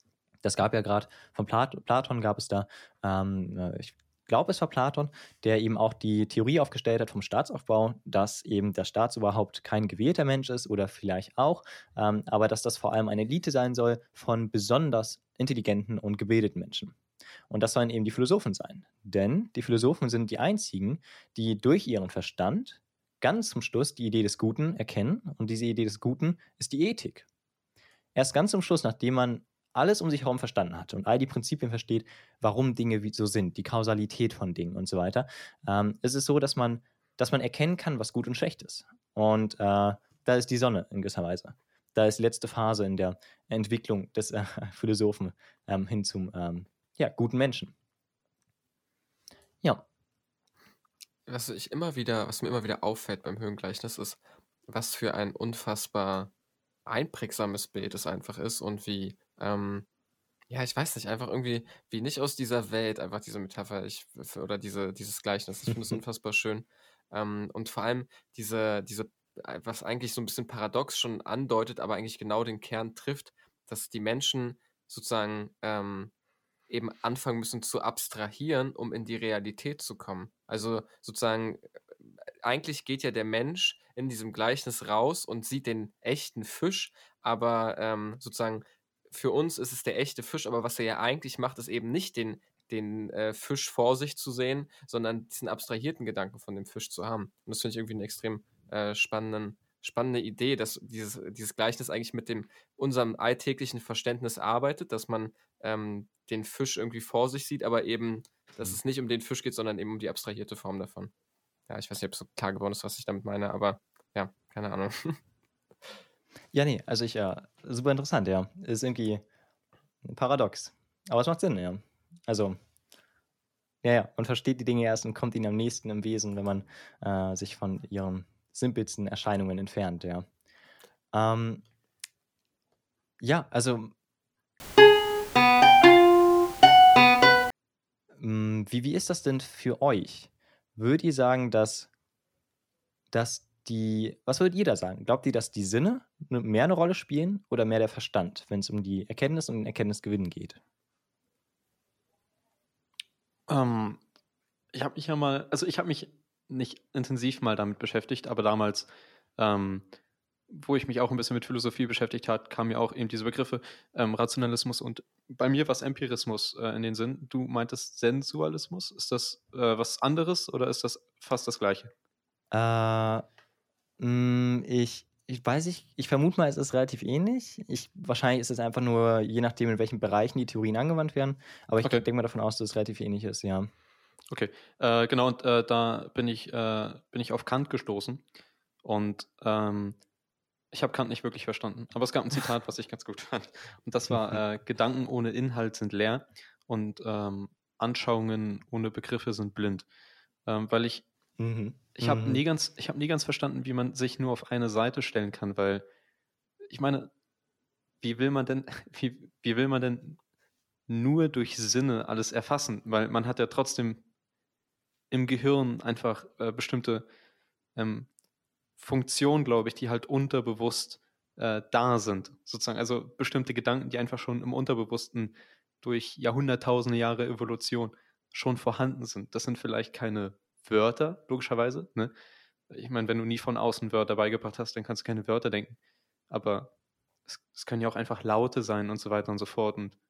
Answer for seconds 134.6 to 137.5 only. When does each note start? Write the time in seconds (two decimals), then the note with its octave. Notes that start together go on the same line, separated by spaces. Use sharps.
134.78 G#4
135.35 B3
135.62 G5
135.83 F4
136.63 F#5
136.96 B3
137.22 B4